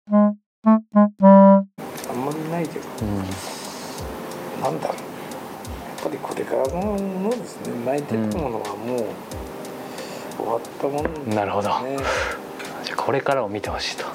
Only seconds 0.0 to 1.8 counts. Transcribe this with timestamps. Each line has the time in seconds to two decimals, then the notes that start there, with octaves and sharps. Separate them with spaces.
0.10 G#3
0.66 A3
0.95 G#3
1.23 G3